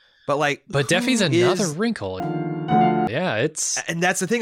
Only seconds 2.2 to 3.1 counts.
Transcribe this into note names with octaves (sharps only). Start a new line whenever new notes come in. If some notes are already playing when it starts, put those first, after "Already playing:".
Already playing: D#2 D3 F3 F5
D2 D3 F3 F#5
F5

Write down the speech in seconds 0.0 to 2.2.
but like, but Deafy's another wrinkle.